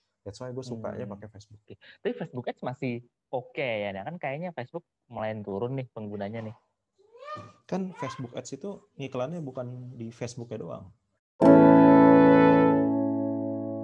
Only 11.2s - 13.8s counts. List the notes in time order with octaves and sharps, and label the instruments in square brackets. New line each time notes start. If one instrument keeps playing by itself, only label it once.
[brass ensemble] E2 A4 B4 [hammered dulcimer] A2 C#4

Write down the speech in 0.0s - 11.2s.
That's why gue sukanya Hmm. pakai Facebook. Tapi Facebook Ads masih oke ya, nah kan kayaknya Facebook mulai turun nih penggunanya nih. Kan Facebook Ads itu ngiklannya bukan di Facebooknya doang.